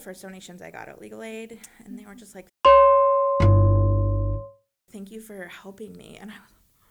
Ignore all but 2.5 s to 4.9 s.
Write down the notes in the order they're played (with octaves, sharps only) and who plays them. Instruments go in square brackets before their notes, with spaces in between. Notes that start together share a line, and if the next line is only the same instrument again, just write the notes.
[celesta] C#5 C6
[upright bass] G1 E4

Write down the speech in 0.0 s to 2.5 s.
first donations I got at Legal Aid and they were just like